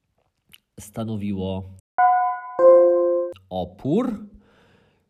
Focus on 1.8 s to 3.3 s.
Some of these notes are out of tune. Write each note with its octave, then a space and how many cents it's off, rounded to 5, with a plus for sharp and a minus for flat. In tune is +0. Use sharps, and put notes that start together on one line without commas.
F#5 -25 B5 +30
F4 +0 C5 +0